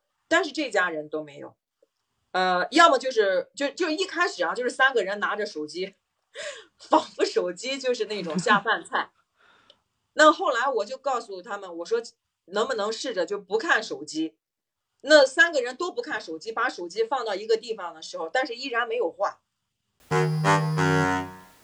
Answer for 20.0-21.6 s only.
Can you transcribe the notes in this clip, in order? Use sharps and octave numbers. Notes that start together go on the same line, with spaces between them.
F#2 D#3
G2
F#2